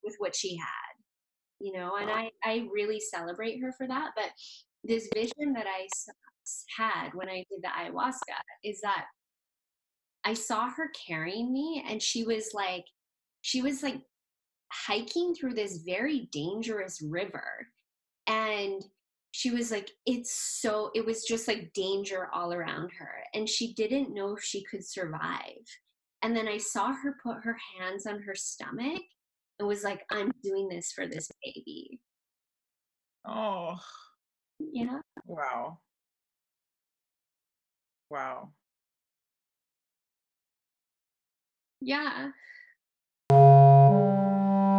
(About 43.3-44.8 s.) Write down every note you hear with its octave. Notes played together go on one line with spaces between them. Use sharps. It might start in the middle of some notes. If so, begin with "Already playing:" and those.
Already playing: C#3
G3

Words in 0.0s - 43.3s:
with what she had you know and i i really celebrate her for that. But this vision that I had when i did the ayahuasca is that i saw her carrying me and she was like she was like hiking through this very dangerous river. And she was like it's so it was just like danger all around her and she didn't know if she could survive. And then i saw her put her hands on her stomach and was like i'm doing this for this baby. Oh, you know wow. Wow. yeah.